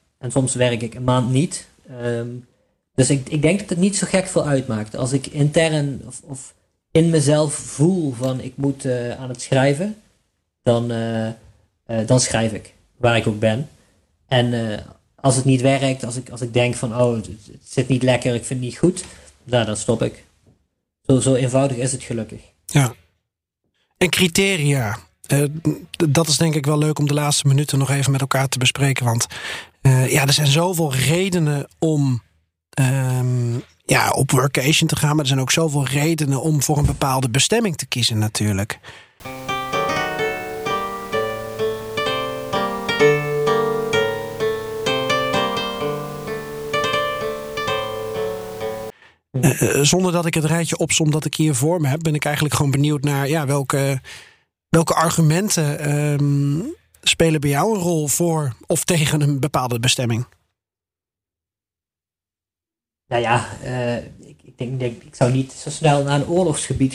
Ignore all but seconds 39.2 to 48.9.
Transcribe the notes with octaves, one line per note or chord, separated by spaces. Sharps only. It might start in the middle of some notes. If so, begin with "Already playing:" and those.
C3
G4
D#3 F#3 A3 G4
D#4
F#4
A2 A4
G3 A#3 G4
A2 D5
A3
D5
C3 C5
G3 A#3
A#4
D3 A4
G3 A#3
A2 A#4
A3
C3 C5
D5
G3 A#3 C5
C5
D3
A3
A#2 D5
C5
D5
A3
D5
A2 C5
F#3 A3
A2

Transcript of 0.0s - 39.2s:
En soms werk ik een maand niet. Um, dus ik, ik denk dat het niet zo gek veel uitmaakt. Als ik intern of, of in mezelf voel van ik moet uh, aan het schrijven, dan, uh, dan schrijf ik. Waar ik ook ben. En als het niet werkt, als ik, als ik denk van oh, het, zit niet lekker, ik vind het niet goed, nou, dan stop ik. Zo, zo eenvoudig is het gelukkig. Ja, en criteria. Dat is denk ik wel leuk om de laatste minuten nog even met elkaar te bespreken. Want uh, ja, er zijn zoveel redenen om uh, ja, op workation te gaan. Maar er zijn ook zoveel redenen om voor een bepaalde bestemming te kiezen natuurlijk.